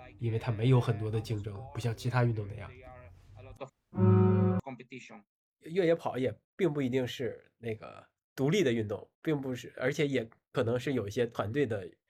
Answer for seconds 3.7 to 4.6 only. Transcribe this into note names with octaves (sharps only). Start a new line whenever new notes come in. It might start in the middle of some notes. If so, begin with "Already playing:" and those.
G#2 F#3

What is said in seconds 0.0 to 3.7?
因为它没有很多的竞争，不像其他运动那样。